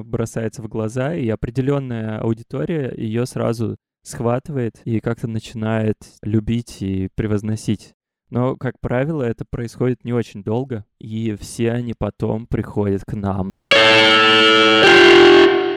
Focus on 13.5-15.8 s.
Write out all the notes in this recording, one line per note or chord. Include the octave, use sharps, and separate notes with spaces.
A4 C#5
F4 G4